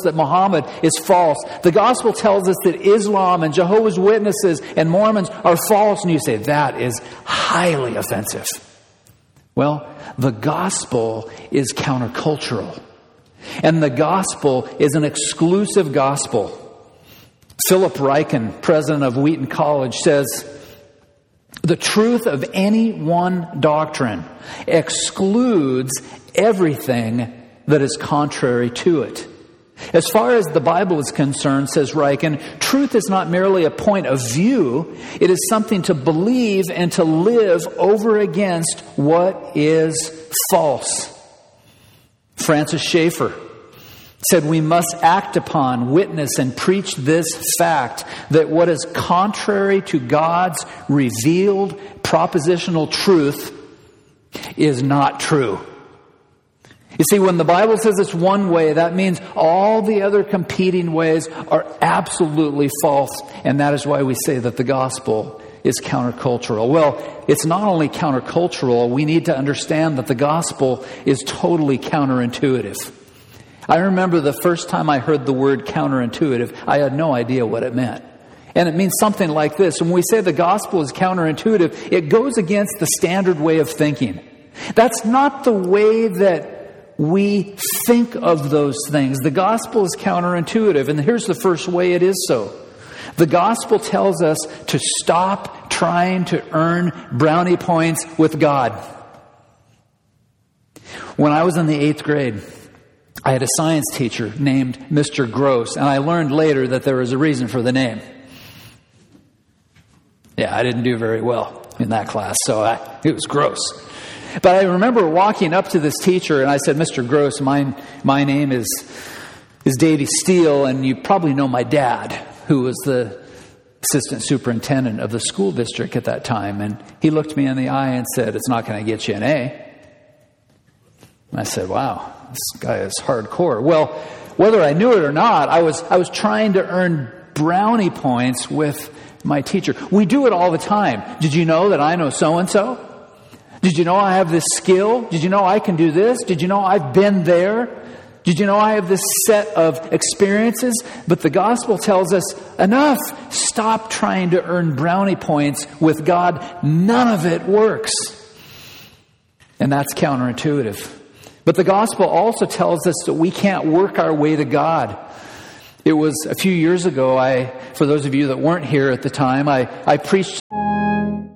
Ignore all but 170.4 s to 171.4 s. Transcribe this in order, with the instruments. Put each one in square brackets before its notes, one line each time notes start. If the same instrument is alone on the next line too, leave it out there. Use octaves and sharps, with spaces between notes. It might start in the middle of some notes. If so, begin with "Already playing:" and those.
[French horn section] E2 C3 G#3 [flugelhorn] G#5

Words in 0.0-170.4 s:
that Muhammad is false. The gospel tells us that Islam and Jehovah's Witnesses and Mormons are false. And you say, that is highly offensive. Well, the gospel is countercultural. And the gospel is an exclusive gospel. Philip Ryken, president of Wheaton College, says, the truth of any one doctrine excludes everything that is contrary to it. As far as the Bible is concerned, says Ryken, truth is not merely a point of view, it is something to believe and to live over against what is false. Francis Schaeffer said we must act upon, witness, and preach this fact that what is contrary to God's revealed propositional truth is not true. You see, when the Bible says it's one way, that means all the other competing ways are absolutely false. And that is why we say that the gospel is countercultural. Well, it's not only countercultural, we need to understand that the gospel is totally counterintuitive. I remember the first time I heard the word counterintuitive, I had no idea what it meant. And it means something like this. When we say the gospel is counterintuitive, it goes against the standard way of thinking. That's not the way that we think of those things. The gospel is counterintuitive, and here's the first way it is so. The gospel tells us to stop trying to earn brownie points with God. When I was in the eighth grade, I had a science teacher named Mr. Gross, and I learned later that there was a reason for the name. Yeah, I didn't do very well in that class, so I, it was gross. But I remember walking up to this teacher and I said, Mr. Gross, my, my name is, is Davy Steele, and you probably know my dad, who was the assistant superintendent of the school district at that time. And he looked me in the eye and said, It's not going to get you an A. And I said, Wow, this guy is hardcore. Well, whether I knew it or not, I was, I was trying to earn brownie points with my teacher. We do it all the time. Did you know that I know so and so? Did you know I have this skill? Did you know I can do this? Did you know I've been there? Did you know I have this set of experiences? But the gospel tells us enough. Stop trying to earn brownie points with God. None of it works. And that's counterintuitive. But the gospel also tells us that we can't work our way to God. It was a few years ago, I, for those of you that weren't here at the time, I, I preached